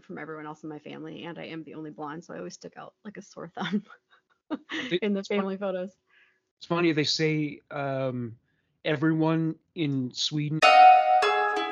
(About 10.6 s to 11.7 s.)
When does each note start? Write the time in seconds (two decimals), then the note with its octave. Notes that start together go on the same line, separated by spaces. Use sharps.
10.62 D#5 F5 F#5 E6
11.22 G#4 E6
11.56 E4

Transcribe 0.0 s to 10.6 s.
from everyone else in my family, and I am the only blonde, so I always stick out like a sore thumb in the family photos. It's funny they say um, everyone in Sweden